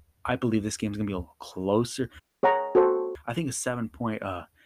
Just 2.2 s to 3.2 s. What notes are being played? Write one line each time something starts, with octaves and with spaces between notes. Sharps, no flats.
G#4 C#5 F#5 A#5
F#4 A4 C5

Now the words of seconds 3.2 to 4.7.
I think a seven point uh